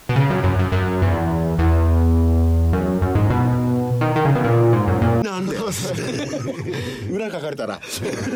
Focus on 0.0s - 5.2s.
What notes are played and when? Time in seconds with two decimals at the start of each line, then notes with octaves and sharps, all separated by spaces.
0.09 B2
0.16 C#3
0.30 F#2
0.44 F#2
0.59 F#2
0.72 F#2
1.02 E2
1.59 E2
2.73 F#2
3.02 F#2
3.15 G#2
3.30 B2
4.01 D#3
4.16 D#3
4.25 C#3
4.35 B2
4.45 A#2
4.73 G#2
4.88 F#2
5.01 A#2